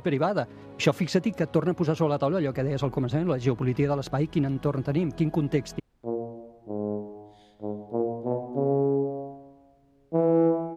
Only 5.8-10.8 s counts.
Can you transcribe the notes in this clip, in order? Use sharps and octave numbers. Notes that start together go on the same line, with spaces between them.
A#2
G#2
G#2
A#2
B2
C#3
E3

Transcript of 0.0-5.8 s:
privada. Això, fixa't que torna a posar sobre la taula allò que deies al començament, la geopolítica de l'espai, quin entorn tenim, quin context